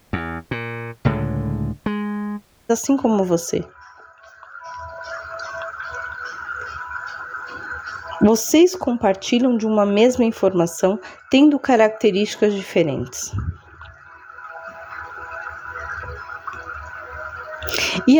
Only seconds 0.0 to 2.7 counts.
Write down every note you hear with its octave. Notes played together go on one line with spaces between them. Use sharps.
E2
A#2
C#2 A2 D3 G#3
G#3